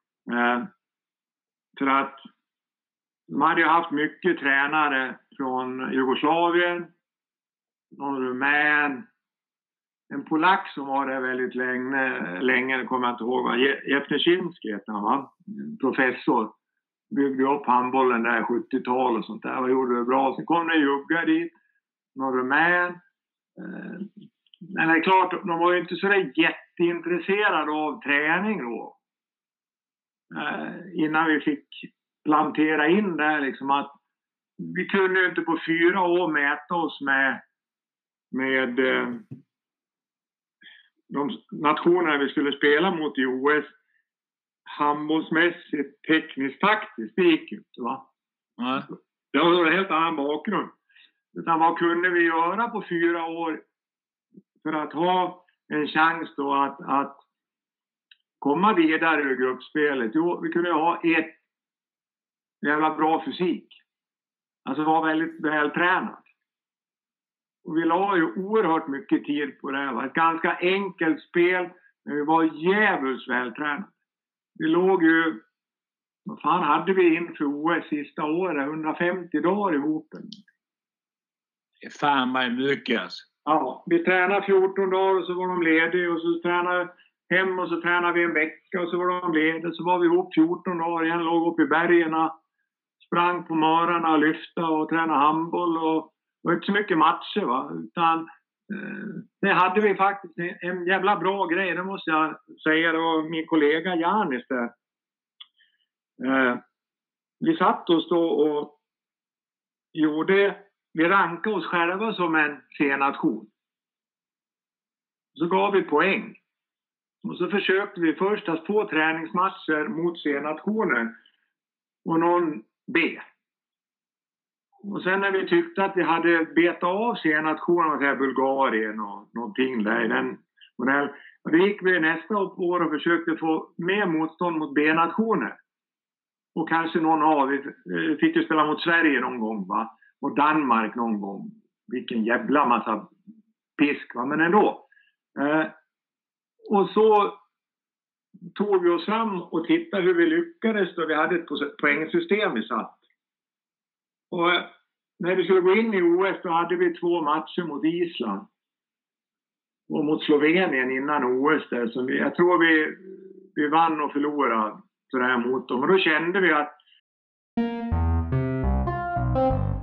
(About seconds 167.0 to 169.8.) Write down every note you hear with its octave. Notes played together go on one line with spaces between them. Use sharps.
A#3
E2
C3
C2
F4
B1
C4
G1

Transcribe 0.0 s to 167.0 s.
Eh, för att de hade ju haft mycket tränare från Jugoslavien, någon rumän, en polack som var där väldigt länge, länge kommer jag inte ihåg, vad. Hette han va? Professor. Byggde upp handbollen där 70-tal och sånt där och gjorde det bra. Sen kom det juggar jugge dit, någon rumän. Eh, men det är klart, de var ju inte så där jätteintresserade av träning då. Eh, innan vi fick plantera in där liksom att vi kunde ju inte på fyra år mäta oss med, med eh, de nationerna vi skulle spela mot i OS handbollsmässigt, tekniskt, taktiskt. Det gick ju inte. Va? Nej. Det var en helt annan bakgrund. Utan vad kunde vi göra på fyra år för att ha en chans då att, att komma vidare ur gruppspelet? Jo, vi kunde ha ett jävla bra fysik. Alltså vara väldigt vältränad. Och vi la ju oerhört mycket tid på det här. va. Ett ganska enkelt spel, men vi var djävulskt vältränade. Vi låg ju vad fan hade vi inför OS sista året? 150 dagar ihop. Det fan mig mycket alltså. Ja, vi tränade 14 dagar och så var de lediga och så tränade hem och så tränade vi en vecka och så var de lediga. Så var vi ihop 14 dagar igen, låg uppe i bergen. Sprang på morgnarna, lyfta och tränade handboll och det var inte så mycket matcher va. Utan eh, det hade vi faktiskt en, en jävla bra grej, det måste jag säga. Det var min kollega Janis där. Eh, vi satt oss då och gjorde, vi rankade oss själva som en C-nation. Så gav vi poäng. Och så försökte vi först att få träningsmatcher mot C-nationer och någon B. Och sen när vi tyckte att vi hade betat av C-nationerna, Bulgarien och någonting där i den modellen. Och då gick vi nästa år och försökte få mer motstånd mot B-nationer. Och kanske någon av, vi fick ju spela mot Sverige någon gång va. Och Danmark någon gång. Vilken jävla massa pisk va, men ändå. Eh, och så tog vi oss fram och tittade hur vi lyckades då vi hade ett poängsystem vi satt. Och eh, när vi skulle gå in i OS då hade vi två matcher mot Island. Och mot Slovenien innan OS där. Så jag tror vi, vi vann och förlorade sådär mot dem. Och då kände vi att